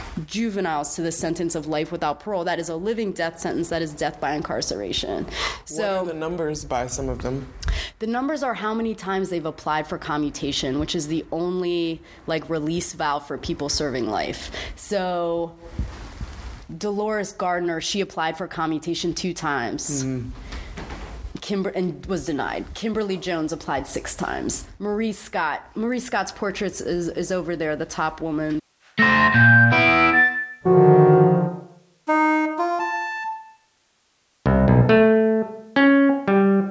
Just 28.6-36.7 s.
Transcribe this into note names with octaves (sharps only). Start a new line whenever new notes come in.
A3 C5 A#6
A#2 G6
B3 E4 D7
A6
D3 D#3 F3 F#4
D#4
F4
A5
C2
B1
A3
C#4
G3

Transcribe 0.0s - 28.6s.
juveniles to the sentence of life without parole. That is a living death sentence. That is death by incarceration. So, the numbers by some of them? The numbers are how many times they've applied for commutation, which is the only like release valve for people serving life. So Dolores Gardner, she applied for commutation two times. Mm-hmm. Kimber and was denied. Kimberly Jones applied six times. Marie Scott. Marie Scott's portraits is, is over there. The top woman.